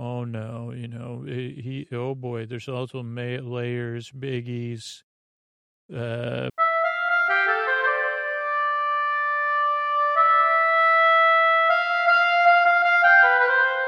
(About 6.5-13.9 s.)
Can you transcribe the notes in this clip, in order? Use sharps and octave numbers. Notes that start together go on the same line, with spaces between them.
E5
F5
F5
G4
A4
C5
C5
D5
E5
F5
F5
F5
F5
F5
G5
B4
B4
C5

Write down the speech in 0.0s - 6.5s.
Oh no, you know, he, oh boy, there's also layers, biggies. Uh,